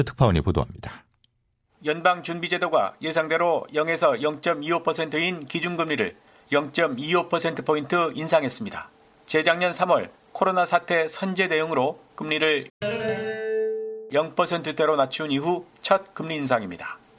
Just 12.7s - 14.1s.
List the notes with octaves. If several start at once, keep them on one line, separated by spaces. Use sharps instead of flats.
G#3
A#3
A3
G3
A3